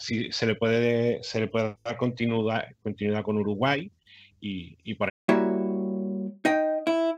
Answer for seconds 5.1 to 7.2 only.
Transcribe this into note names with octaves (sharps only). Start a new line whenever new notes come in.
G3 A#3 E4 F#4 C#5 E5
D#4 D#5 G5
E4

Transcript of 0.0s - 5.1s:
si se le puede, se le puede dar continuidad, continuidad con Uruguay. Y, y por